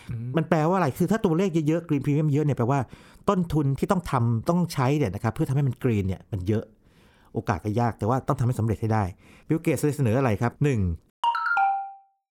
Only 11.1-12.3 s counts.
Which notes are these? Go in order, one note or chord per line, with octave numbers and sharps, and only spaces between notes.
A#5
E6
F6
G5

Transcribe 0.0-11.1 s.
มันแปลว่าอะไรคือถ้าตัวเลขเยอะๆ green premium เยอะเนี่ยแปลว่า ต้นทุนที่ต้องทำต้องใช้เนี่ยนะครับเพื่อทำให้มัน green เนี่ยมันเยอะ โอกาสก็ยากแต่ว่าต้องทำให้สำเร็จให้ได้ บิลเกตส์เสนออะไรครับ 1.